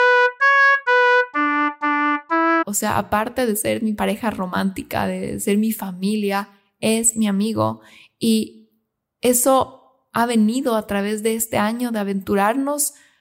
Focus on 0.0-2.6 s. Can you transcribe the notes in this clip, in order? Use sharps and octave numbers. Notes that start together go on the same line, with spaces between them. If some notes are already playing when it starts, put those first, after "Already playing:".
Already playing: B4
C#5
B4
D4
D4
E4